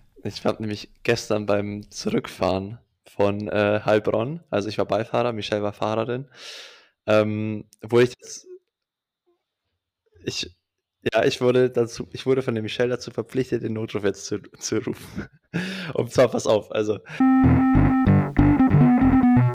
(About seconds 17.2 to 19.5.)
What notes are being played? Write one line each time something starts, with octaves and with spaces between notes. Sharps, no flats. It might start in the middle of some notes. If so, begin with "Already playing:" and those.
Already playing: C4
E2 B2
G1
G2 D3
G1 D4
C4
G2 D3
B3
E1 C4
C4
B3
B2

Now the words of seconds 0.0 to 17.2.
ich habe nämlich gestern beim Zurückfahren von äh, Heilbronn, also ich war Beifahrer, Michelle war Fahrerin, ähm, wurde ich das, ich, ja, ich wurde dazu, ich wurde von der Michelle dazu verpflichtet, den Notruf jetzt zu, zu rufen. und zwar, pass auf, also